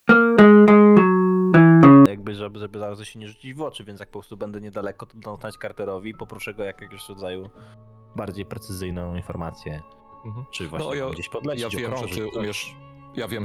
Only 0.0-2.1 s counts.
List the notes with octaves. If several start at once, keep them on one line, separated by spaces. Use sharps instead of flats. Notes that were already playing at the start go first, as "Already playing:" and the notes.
A#3
G#3
G#3
F#3
E3
C#3